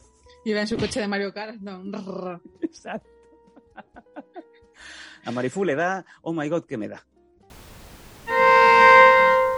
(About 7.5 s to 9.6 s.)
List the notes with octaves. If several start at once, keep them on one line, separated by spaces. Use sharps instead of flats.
A#4 C5